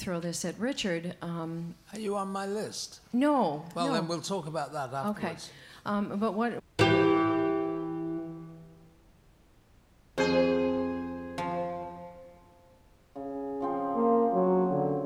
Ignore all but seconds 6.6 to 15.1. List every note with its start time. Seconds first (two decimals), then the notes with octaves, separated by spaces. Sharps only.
6.79 E3 G4
10.18 F2 G#4 C5
11.38 F3
13.16 C#3
13.60 C#3 F3 C4
13.96 A#3
14.33 F#3
14.71 D3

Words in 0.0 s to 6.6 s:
throw this at Richard. Um, Are you on my list? no. Well, no. then we'll talk about that Okay. Um, but what,